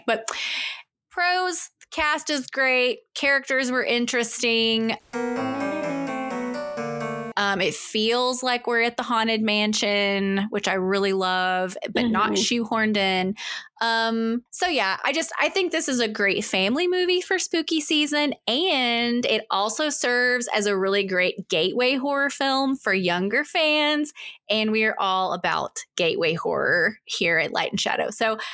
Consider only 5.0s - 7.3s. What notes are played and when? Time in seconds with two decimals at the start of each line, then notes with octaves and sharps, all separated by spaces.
5.13 A#3 B3
5.36 A2 C4
5.54 C#4
5.61 G3
5.71 D#4
5.82 E3 D4
5.89 C#4
6.07 A3 C4
6.30 F#3 B3
6.54 D4
6.77 D3 A#3
7.01 A3